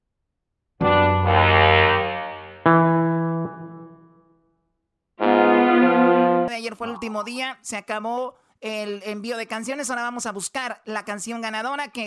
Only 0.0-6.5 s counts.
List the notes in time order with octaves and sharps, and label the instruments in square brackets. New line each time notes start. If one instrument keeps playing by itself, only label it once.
[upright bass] F#2 [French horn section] G3 B3 D4
[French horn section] D#2
[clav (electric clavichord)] E3
[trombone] G#2 [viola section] B3 F4
[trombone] F3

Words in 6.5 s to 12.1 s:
de ayer fue el último día, se acabó el envío de canciones. Ahora vamos a buscar la canción ganadora que